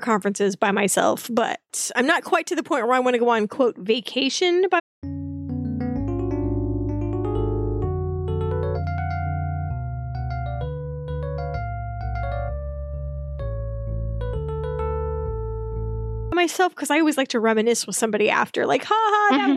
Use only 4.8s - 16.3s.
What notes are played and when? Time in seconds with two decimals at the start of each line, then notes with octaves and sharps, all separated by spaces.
5.03 F2 D3 C#4
5.49 F2 D3 B3
5.65 A3
5.80 B3
5.96 A1 G#2 C#4
6.08 F4
6.19 F#4
6.31 D4
6.43 A1 G#2
6.89 G#1 G#2 D4
7.01 F4
7.13 F#4
7.25 G#4
7.35 G#1 G#2 A4
7.82 F2 D3 F#4
8.28 F2 D3 A4
8.41 A4
8.51 B4
8.63 C#5
8.75 F2 D3 F5
8.87 F5
8.98 F#5
9.11 F5
9.22 F2 D3
9.68 C#2 B2
10.15 C#2 B2 F#5
10.31 F5
10.46 D5
10.61 D2 D3 B4
11.08 D2 D3 B4
11.23 C#5
11.38 F5
11.54 B1 A2 F5
12.00 B1 A2 F#5
12.15 F5
12.23 C#5
12.32 D5
12.48 C#2 C#3
12.93 C#2 C#3
13.39 A1 A2 C#5
13.87 A1 A2
14.21 B4
14.33 D2 D3 A4
14.49 A4
14.64 B4
14.79 D2 D3 A4
15.26 A1 A2
15.72 A1 A2